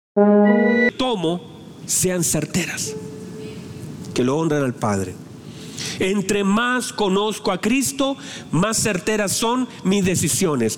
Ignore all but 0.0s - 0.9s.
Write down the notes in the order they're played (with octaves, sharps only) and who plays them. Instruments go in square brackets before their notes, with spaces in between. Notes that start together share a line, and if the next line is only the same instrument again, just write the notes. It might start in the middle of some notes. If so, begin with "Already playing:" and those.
[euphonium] G#3
[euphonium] A#3 [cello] B4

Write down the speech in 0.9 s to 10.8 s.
tomo sean certeras, que lo honren al Padre. Entre más conozco a Cristo, más certeras son mis decisiones.